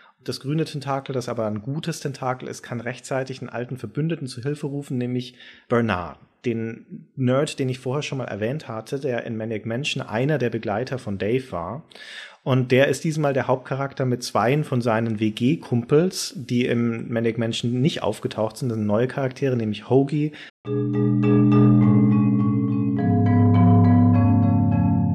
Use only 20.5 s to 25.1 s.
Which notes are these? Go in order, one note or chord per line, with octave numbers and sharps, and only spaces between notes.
B2 G#3 D4 G#4
B2 G#3 D4 G#4
B2 G#3 D4 G#4
B2 G#3 D4 G#4
A2 G#3 C#4
A2 G#3 C#4
A2 G#3 C#4
A2 G#3 C#4
G#2 F3 B3
G#2 F3 B3
G#2 F3 B3
G#2 F3 B3
F2 C#3 F3 A3 C#4
F2 C#3 F3 A3 C#4
F2 C#3 F3 A3 C#4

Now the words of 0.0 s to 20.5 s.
das grüne Tentakel, das aber ein gutes Tentakel ist, kann rechtzeitig einen alten Verbündeten zu Hilfe rufen, nämlich Bernard. Den Nerd, den ich vorher schon mal erwähnt hatte, der in Manic Mansion einer der Begleiter von Dave war. Und der ist diesmal der Hauptcharakter mit zweien von seinen WG-Kumpels, die im Manic Mansion nicht aufgetaucht sind. Das sind neue Charaktere, nämlich Hoagie,